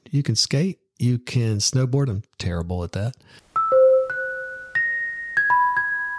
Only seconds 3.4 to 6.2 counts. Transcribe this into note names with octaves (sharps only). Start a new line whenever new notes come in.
E6
C5
F#6
A#6
G#6
B5
G#6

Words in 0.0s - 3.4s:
You can skate. You can snowboard. I'm terrible at that,